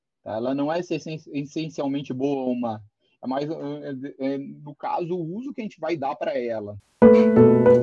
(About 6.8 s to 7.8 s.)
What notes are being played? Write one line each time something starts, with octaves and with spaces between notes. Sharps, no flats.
A3 B4
B2 A4
B4